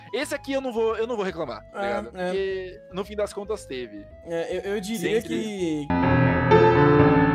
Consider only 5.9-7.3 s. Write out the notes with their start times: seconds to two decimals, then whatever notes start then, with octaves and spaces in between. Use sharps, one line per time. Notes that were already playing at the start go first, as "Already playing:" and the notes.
Already playing: F2
6.03 E1
6.27 E1
6.51 F3 A4
6.75 D3
6.99 A1